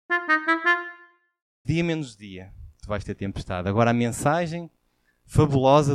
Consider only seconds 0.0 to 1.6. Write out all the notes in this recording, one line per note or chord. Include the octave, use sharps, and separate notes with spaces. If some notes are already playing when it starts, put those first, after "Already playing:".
F4
D#4
E4
F4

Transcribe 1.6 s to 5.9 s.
dia, menos dia, tu vais ter tempestade. Agora, a mensagem fabulosa